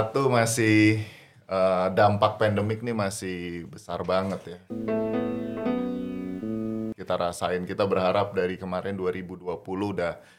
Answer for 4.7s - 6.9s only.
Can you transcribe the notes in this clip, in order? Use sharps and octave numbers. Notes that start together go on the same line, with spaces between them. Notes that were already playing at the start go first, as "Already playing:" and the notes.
Already playing: A2 B3
A3
B3
A3
F#2 B3
A2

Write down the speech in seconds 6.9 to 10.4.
Kita rasain kita berharap dari kemarin 2020 udah